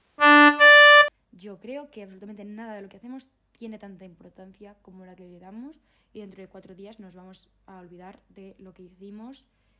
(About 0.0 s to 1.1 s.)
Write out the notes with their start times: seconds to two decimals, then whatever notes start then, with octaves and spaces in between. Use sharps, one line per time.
0.20 D4
0.60 D5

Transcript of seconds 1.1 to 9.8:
Yo creo que absolutamente nada de lo que hacemos tiene tanta importancia como la que le damos y dentro de cuatro días nos vamos a olvidar de lo que hicimos